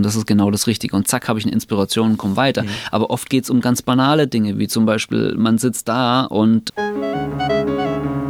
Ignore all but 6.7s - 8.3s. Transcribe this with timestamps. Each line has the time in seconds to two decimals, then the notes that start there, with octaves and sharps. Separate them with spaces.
6.77 G#3 G#5
6.95 C#4
7.02 E5
7.13 D2 F#5
7.31 C#3
7.39 F#5
7.49 G#3 E5
7.67 C#4
7.78 F#5
7.85 D2 E5
8.03 C#3